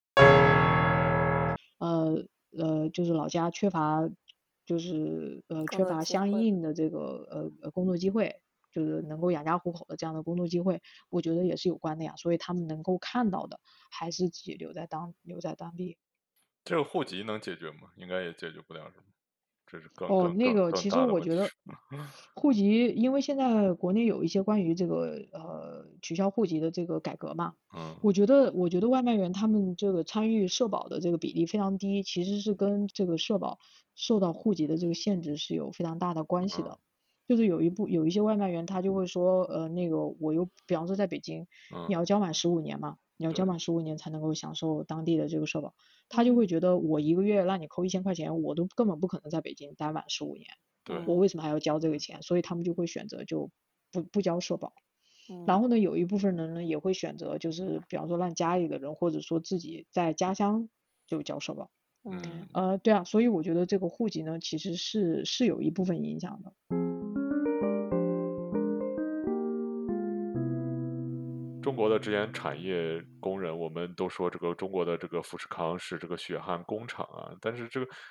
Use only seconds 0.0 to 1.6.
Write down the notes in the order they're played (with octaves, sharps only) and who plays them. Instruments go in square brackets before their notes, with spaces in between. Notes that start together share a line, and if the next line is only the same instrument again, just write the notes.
[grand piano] E1 C#3 C#5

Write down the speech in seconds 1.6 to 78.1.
呃呃，就是老家缺乏，就是呃缺乏相应的这个呃工作机会，就是能够养家糊口的这样的工作机会，我觉得也是有关的呀。所以他们能够看到的还是自己留在当留在当地。这个户籍能解决吗？应该也解决不了，是吗？哦，那个其实我觉得户籍，因为现在国内有一些关于这个呃取消户籍的这个改革嘛，嗯，我觉得我觉得外卖员他们这个参与社保的这个比例非常低，其实是跟这个社保受到户籍的这个限制是有非常大的关系的。就是有一部有一些外卖员他就会说，呃，那个我又比方说在北京，你要交满十五年嘛。你要交满十五年才能够享受当地的这个社保，他就会觉得我一个月让你扣一千块钱，我都根本不可能在北京待满十五年，对，我为什么还要交这个钱？所以他们就会选择就不不交社保。然后呢，有一部分人呢也会选择就是比方说让家里的人或者说自己在家乡就交社保。嗯，呃，对啊，所以我觉得这个户籍呢其实是是有一部分影响的。中国的这些产业工人，我们都说这个中国的这个富士康是这个血汗工厂啊，但是这个